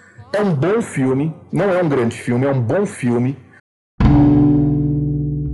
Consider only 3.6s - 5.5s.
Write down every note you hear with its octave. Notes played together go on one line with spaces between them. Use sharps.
B1 D3